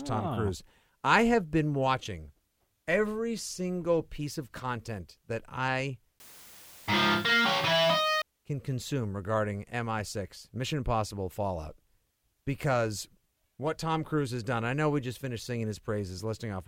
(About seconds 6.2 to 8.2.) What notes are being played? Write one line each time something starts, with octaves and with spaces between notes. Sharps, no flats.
G#2 F3
A#3
G4 C#5
E3 E4
D#5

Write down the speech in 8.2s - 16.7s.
can consume regarding MI6, Mission Impossible Fallout, because what Tom Cruise has done, I know we just finished singing his praises, listing off